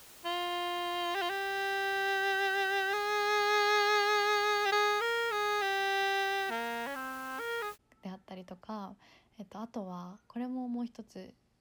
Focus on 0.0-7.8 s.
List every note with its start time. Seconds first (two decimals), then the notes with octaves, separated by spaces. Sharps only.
0.25 F4
1.15 G4
1.22 F4
1.30 G4
2.93 G#4
4.66 G4
4.72 G#4
5.01 A#4
5.31 G#4
5.62 G4
6.50 A#3
6.87 C#4
6.95 C4
7.40 A#4
7.62 G#4